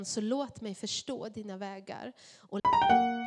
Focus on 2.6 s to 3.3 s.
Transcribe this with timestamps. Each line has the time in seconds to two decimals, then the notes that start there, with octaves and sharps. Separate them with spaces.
2.65 B5
2.73 A#5
2.82 G5
2.89 A#3 F#5